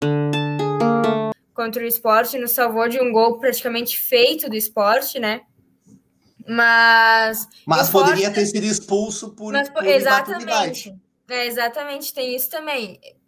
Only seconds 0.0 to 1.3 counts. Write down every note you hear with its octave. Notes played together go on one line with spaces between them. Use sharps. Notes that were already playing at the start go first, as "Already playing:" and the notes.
D3
A5
G#4
A#3
A3